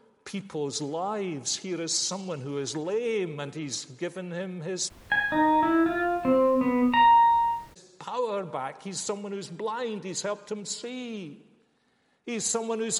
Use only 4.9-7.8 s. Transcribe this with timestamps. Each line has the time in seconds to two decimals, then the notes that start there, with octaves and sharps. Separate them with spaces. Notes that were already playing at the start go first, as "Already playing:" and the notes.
5.12 G#5
5.32 D#4
5.63 E4
5.86 F4
6.25 C4
6.61 B3
6.94 A#5